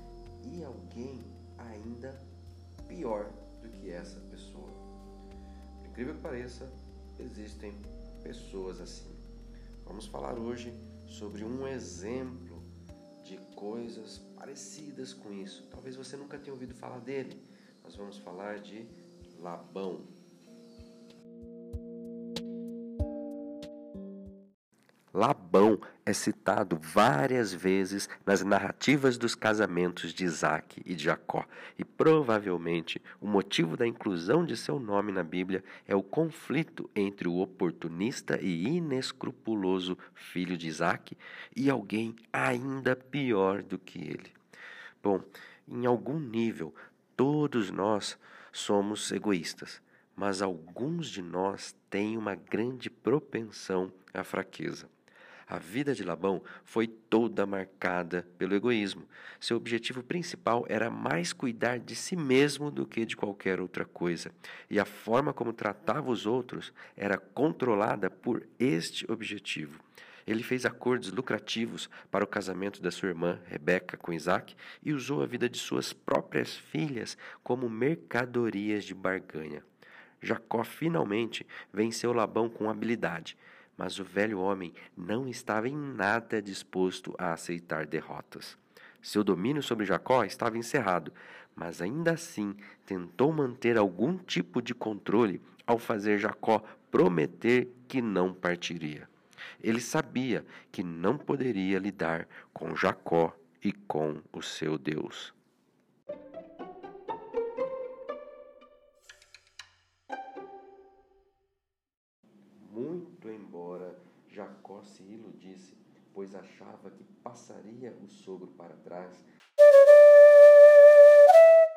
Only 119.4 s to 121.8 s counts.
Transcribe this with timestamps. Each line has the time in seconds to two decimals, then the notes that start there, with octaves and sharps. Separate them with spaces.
119.59 D5
119.72 C#5
119.87 D5
121.28 F#5
121.33 E5